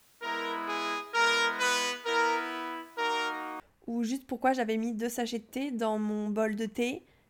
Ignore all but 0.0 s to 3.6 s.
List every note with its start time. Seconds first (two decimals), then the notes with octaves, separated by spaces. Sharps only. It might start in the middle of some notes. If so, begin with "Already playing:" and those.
0.22 G#3 B3 E4 A#4
0.68 G#4
1.14 G#3 B3 E4 A#4
1.60 B3 B4
2.06 B3 E4 A#4
2.98 A#3 D#4 F#4 A#4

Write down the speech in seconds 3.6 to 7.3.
ou juste pourquoi j'avais mis deux sachets de thé dans mon bol de thé